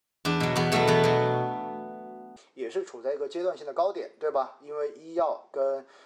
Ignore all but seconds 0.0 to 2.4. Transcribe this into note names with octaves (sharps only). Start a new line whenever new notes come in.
E2 D4
B2 F#3
E2 B3
B2 F#3 A3
E2 B3
B2 F#3